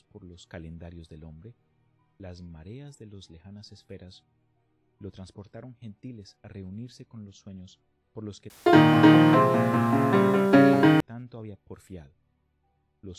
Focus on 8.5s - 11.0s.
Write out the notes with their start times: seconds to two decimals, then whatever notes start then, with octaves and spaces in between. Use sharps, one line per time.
8.66 F4
8.73 A#2 D#3 D#4
8.93 A#2
9.03 D#3 D#4
9.13 F3
9.33 C3 G#3 C4
9.54 A#2
9.73 A#2
9.92 C#3
10.13 G3
10.33 G3
10.53 C#3 C#4
10.73 C#3
10.83 D#3 D#4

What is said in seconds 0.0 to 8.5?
por los calendarios del hombre, las mareas de las lejanas esferas lo transportaron gentiles a reunirse con los sueños por los que